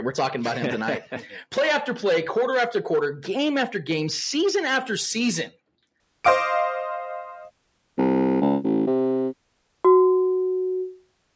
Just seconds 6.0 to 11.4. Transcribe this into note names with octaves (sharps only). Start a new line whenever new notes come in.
C5 D#5 F5 D6 D7
C2
C#2
A1
C3
F#4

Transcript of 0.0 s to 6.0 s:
We're talking about him tonight. play after play, quarter after quarter, game after game, season after season.